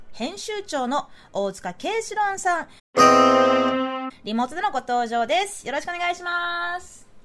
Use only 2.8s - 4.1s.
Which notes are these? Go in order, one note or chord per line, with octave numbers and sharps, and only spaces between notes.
E2 C4 D#5 G5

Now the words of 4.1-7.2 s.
リモートでのご登場です。よろしくお願いします